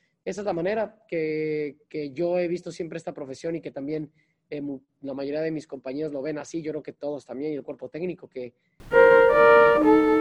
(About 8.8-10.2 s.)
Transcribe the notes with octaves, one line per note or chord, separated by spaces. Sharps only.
A#4 C5
A#4 D5
D#4 A4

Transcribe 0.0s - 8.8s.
esa es la manera que, que yo he visto siempre esta profesión y que también eh, la mayoría de mis compañeros lo ven así, yo creo que todos también y el cuerpo técnico, que